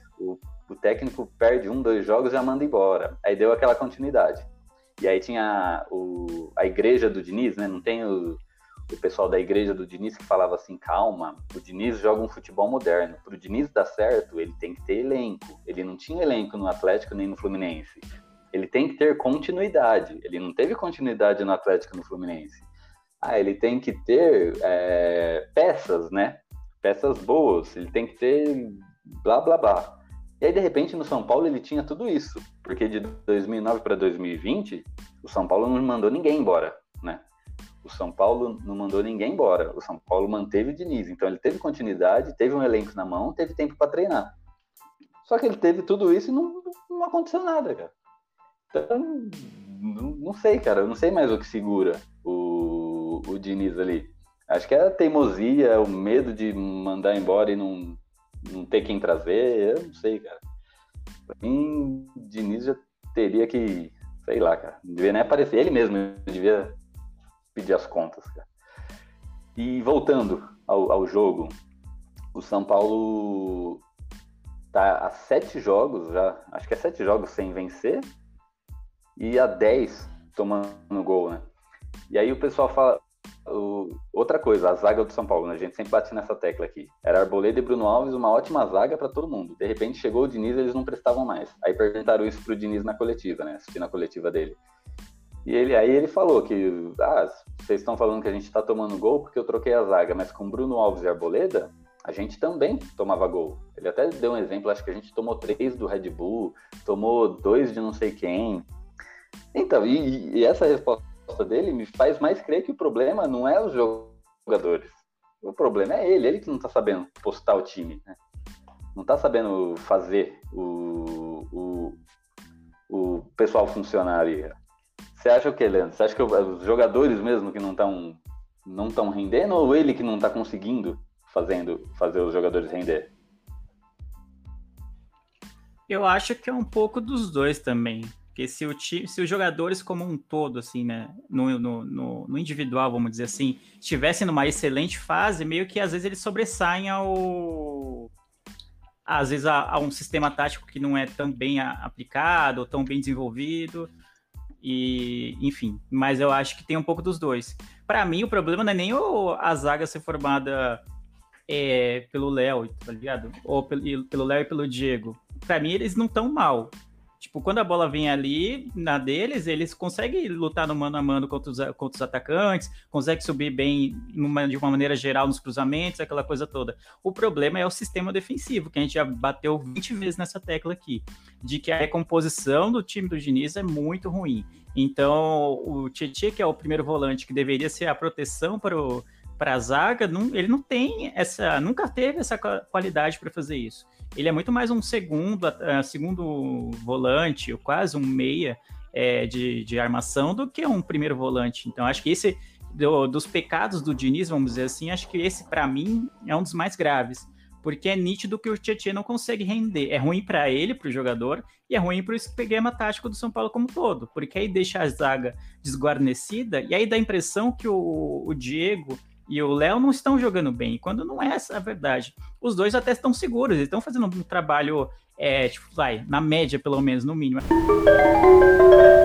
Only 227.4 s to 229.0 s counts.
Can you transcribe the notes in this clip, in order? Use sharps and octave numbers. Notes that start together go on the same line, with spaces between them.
E4
G#4
C#5 D5
F#5
E4
G#5
F#4 F#5
C#5
F#4 E5
D5
C#5 E5
D5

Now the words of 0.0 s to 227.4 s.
o, o técnico perde um, dois jogos e já manda embora. Aí deu aquela continuidade. E aí tinha o, a igreja do Diniz, né? Não tem o, o pessoal da igreja do Diniz que falava assim, calma, o Diniz joga um futebol moderno. Para o Diniz dar certo, ele tem que ter elenco. Ele não tinha elenco no Atlético nem no Fluminense ele tem que ter continuidade. Ele não teve continuidade no Atlético no Fluminense. Ah, ele tem que ter é, peças, né? Peças boas. Ele tem que ter blá blá blá. E aí, de repente, no São Paulo ele tinha tudo isso. Porque de 2009 para 2020, o São Paulo não mandou ninguém embora, né? O São Paulo não mandou ninguém embora. O São Paulo manteve o Diniz. Então ele teve continuidade, teve um elenco na mão, teve tempo para treinar. Só que ele teve tudo isso e não, não aconteceu nada, cara. Então, não, não sei, cara. Eu não sei mais o que segura o, o Diniz ali. Acho que é a teimosia, o medo de mandar embora e não, não ter quem trazer. Eu não sei, cara. Pra mim, Diniz já teria que, sei lá, cara. Devia nem aparecer. Ele mesmo devia pedir as contas, cara. E voltando ao, ao jogo, o São Paulo tá a sete jogos já, acho que é sete jogos sem vencer, e a 10 tomando gol, né? E aí o pessoal fala. O, outra coisa, a zaga do São Paulo, né? A gente sempre bate nessa tecla aqui. Era Arboleda e Bruno Alves, uma ótima zaga para todo mundo. De repente chegou o Diniz eles não prestavam mais. Aí perguntaram isso pro Diniz na coletiva, né? Assistindo a coletiva dele. E ele, aí ele falou que, ah, vocês estão falando que a gente está tomando gol porque eu troquei a zaga, mas com Bruno Alves e Arboleda, a gente também tomava gol. Ele até deu um exemplo, acho que a gente tomou três do Red Bull, tomou dois de não sei quem. Então, e, e, essa resposta dele me faz mais crer que o problema não é os jogadores. O problema é ele, ele que não tá sabendo postar o time, né? Não tá sabendo fazer o, o, o pessoal funcionar ali. Você acha o que, Leandro? Você acha que os jogadores mesmo que não estão não estão rendendo ou ele que não está conseguindo fazendo fazer os jogadores render? Eu acho que é um pouco dos dois também. Porque se, o time, se os jogadores como um todo, assim, né, no, no, no, no individual, vamos dizer assim, estivessem numa excelente fase, meio que às vezes eles sobressaem ao. Às vezes a, a um sistema tático que não é tão bem aplicado ou tão bem desenvolvido. E, enfim, mas eu acho que tem um pouco dos dois. Para mim, o problema não é nem o, a zaga ser formada é, pelo Léo, tá ligado? Ou pelo Léo e pelo Diego. Para mim, eles não estão mal. Tipo, quando a bola vem ali, na deles, eles conseguem lutar no mano a mano contra os, contra os atacantes, conseguem subir bem uma, de uma maneira geral nos cruzamentos, aquela coisa toda. O problema é o sistema defensivo, que a gente já bateu 20 vezes nessa tecla aqui, de que a recomposição do time do Diniz é muito ruim. Então, o Tietchan, que é o primeiro volante, que deveria ser a proteção para o para a zaga, não, ele não tem essa, nunca teve essa qualidade para fazer isso. Ele é muito mais um segundo, uh, segundo volante, ou quase um meia é, de, de armação do que um primeiro volante. Então, acho que esse do, dos pecados do Diniz, vamos dizer assim, acho que esse para mim é um dos mais graves porque é nítido que o Tietchan não consegue render. É ruim para ele, para o jogador, e é ruim para o esquema tático do São Paulo como todo, porque aí deixa a zaga desguarnecida, e aí dá a impressão que o, o Diego e o Léo não estão jogando bem, quando não é essa a verdade. Os dois até estão seguros, eles estão fazendo um trabalho, é, tipo, vai, na média, pelo menos, no mínimo.